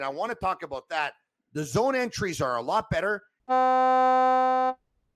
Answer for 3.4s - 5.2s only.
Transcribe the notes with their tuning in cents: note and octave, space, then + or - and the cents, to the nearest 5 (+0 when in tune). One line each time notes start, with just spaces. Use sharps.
C4 -30